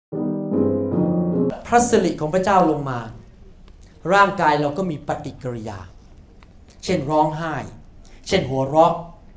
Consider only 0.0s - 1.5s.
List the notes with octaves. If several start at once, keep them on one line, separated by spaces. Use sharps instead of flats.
D#3 G3 B3
G2 E3 G#3 C4
F2 D3 F#3 A#3 D#4
B2 G#3 C4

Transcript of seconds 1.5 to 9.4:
พระสิริของพระเจ้าลงมาร่างกายเราก็มีปฏิกิริยาเช่นร้องไห้เช่นหัวเราะ